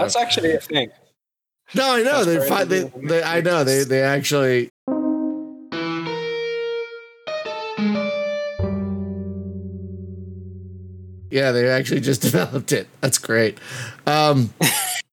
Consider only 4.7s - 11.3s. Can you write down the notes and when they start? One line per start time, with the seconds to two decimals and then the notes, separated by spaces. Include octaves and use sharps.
4.88 C4 D#4
5.73 E3
6.07 A#4
7.28 D#5
7.46 A4
7.78 G#3
7.95 D5
8.59 F#2 G3